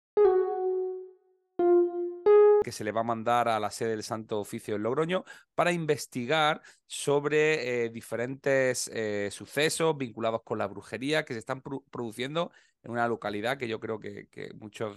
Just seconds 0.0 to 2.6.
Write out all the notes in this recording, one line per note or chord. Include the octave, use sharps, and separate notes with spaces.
G#4
F#4
F4
G#4